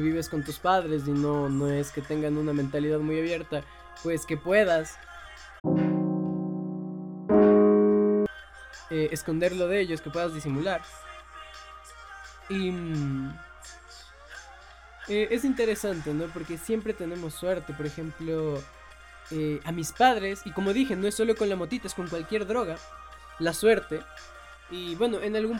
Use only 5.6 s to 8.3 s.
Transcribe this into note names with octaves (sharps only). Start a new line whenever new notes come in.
D#3 F#3 C4
G#3 D#4 F#4